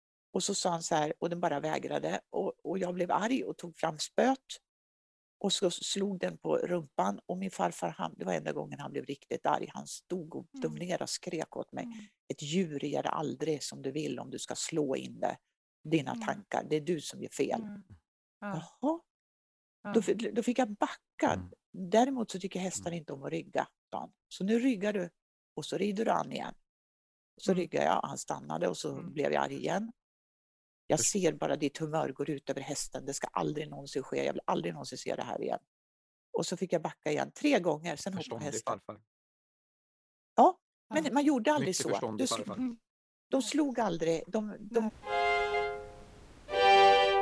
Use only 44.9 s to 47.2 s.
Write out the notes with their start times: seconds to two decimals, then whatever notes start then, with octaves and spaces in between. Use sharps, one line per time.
45.07 G#4 C5 F5
46.54 G4 B4 D5 G5